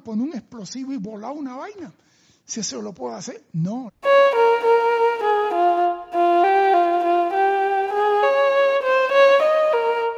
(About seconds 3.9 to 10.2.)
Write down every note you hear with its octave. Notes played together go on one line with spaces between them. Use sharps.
C#5
A#4
A#4
G#4
F4
F4
G4
F4
F4
G4
G#4
C#5
C5
C#5
D#5
A#4